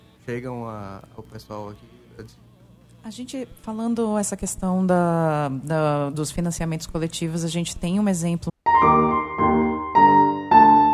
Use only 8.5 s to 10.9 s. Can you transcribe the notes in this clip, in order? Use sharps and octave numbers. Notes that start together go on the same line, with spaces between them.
A#5
C6
D#2 D#3 D6
C6
D#2 D#3 C6
G2 D3 A#5
D2 D3 A5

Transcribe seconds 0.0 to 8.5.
chegam a- ao pessoal aqui? A gente, falando essa questão da, da- dos financiamentos coletivos, a gente tem um exemplo